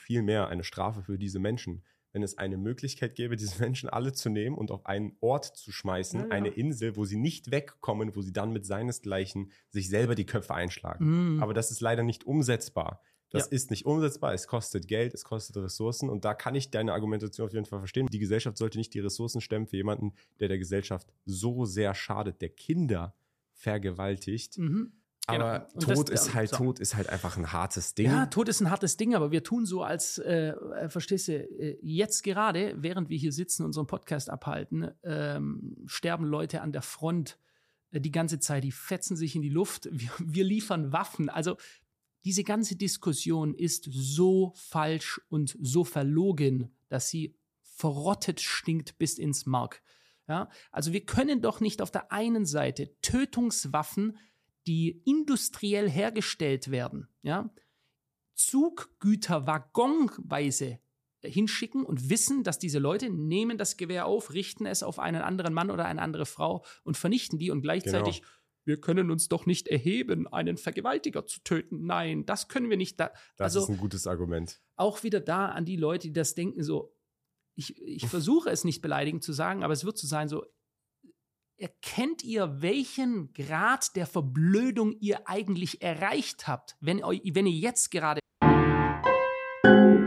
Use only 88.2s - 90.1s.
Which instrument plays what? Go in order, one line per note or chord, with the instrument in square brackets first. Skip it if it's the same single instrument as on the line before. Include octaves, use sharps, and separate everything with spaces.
[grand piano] D#2 A#2 D3
C5 B5
[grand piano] C#2 F#6 G#6 [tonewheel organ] G#3 C4 F#4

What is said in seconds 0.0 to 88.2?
viel mehr eine Strafe für diese Menschen, wenn es eine Möglichkeit gäbe, diese Menschen alle zu nehmen und auf einen Ort zu schmeißen, ja, ja. eine Insel, wo sie nicht wegkommen, wo sie dann mit seinesgleichen sich selber die Köpfe einschlagen. Mhm. Aber das ist leider nicht umsetzbar. Das ja. ist nicht umsetzbar, es kostet Geld, es kostet Ressourcen und da kann ich deine Argumentation auf jeden Fall verstehen. Die Gesellschaft sollte nicht die Ressourcen stemmen für jemanden, der der Gesellschaft so sehr schadet, der Kinder vergewaltigt. Mhm. Aber genau. Tod das, ist halt, so. Tod ist halt einfach ein hartes Ding. Ja, Tod ist ein hartes Ding, aber wir tun so, als, äh, äh verstehst du, äh, jetzt gerade, während wir hier sitzen, unseren Podcast abhalten, ähm, sterben Leute an der Front äh, die ganze Zeit, die fetzen sich in die Luft, wir, wir liefern Waffen. Also diese ganze Diskussion ist so falsch und so verlogen, dass sie verrottet stinkt bis ins Mark. Ja, also wir können doch nicht auf der einen Seite Tötungswaffen, die industriell hergestellt werden, ja, Zuggüter waggonweise hinschicken und wissen, dass diese Leute nehmen das Gewehr auf, richten es auf einen anderen Mann oder eine andere Frau und vernichten die und gleichzeitig genau wir können uns doch nicht erheben, einen Vergewaltiger zu töten. Nein, das können wir nicht. Da, das also, ist ein gutes Argument. Auch wieder da an die Leute, die das denken, so, ich, ich versuche es nicht beleidigend zu sagen, aber es wird so sein, so, erkennt ihr, welchen Grad der Verblödung ihr eigentlich erreicht habt, wenn, wenn ihr jetzt gerade